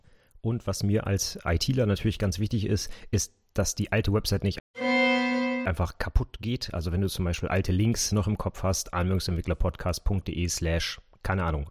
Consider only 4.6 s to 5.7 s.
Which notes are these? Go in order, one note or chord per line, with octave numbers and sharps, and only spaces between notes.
B3 C5